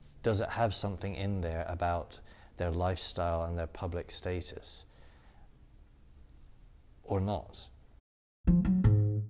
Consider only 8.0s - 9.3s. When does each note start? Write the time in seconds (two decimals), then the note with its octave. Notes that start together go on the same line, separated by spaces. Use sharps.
8.47 F3
8.65 F#3
8.84 G#2